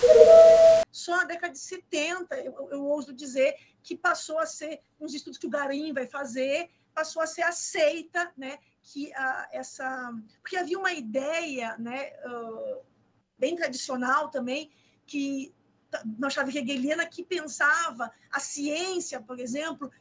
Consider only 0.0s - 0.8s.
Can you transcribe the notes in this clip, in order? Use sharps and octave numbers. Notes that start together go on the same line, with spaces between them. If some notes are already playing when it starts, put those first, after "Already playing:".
B4
D#5
A#4
B4
E5